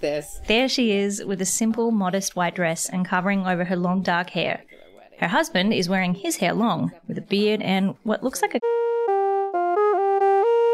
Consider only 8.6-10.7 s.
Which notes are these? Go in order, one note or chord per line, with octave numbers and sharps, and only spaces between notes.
A#4
G4
F4
G#4
F4
G4
G4
A#4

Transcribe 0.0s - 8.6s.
this. There she is with a simple, modest white dress and covering over her long dark hair. Her husband is wearing his hair long, with a beard and what looks like a